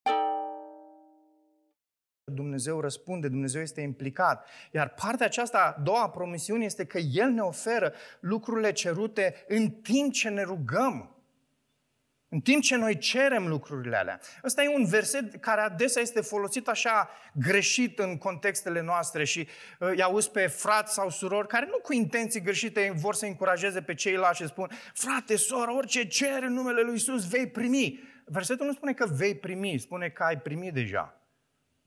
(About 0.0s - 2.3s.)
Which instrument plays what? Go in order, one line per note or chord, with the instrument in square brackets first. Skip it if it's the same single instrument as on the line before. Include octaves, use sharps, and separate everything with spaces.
[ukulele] D#4 A4 D5 G5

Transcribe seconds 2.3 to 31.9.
Dumnezeu răspunde, Dumnezeu este implicat. Iar partea aceasta, a doua promisiune, este că El ne oferă lucrurile cerute în timp ce ne rugăm. În timp ce noi cerem lucrurile alea. Ăsta e un verset care adesea este folosit așa greșit în contextele noastre și uh, îi auzi pe frați sau surori care nu cu intenții greșite vor să încurajeze pe ceilalți și spun frate, soră, orice cere în numele lui Isus vei primi. Versetul nu spune că vei primi, spune că ai primit deja.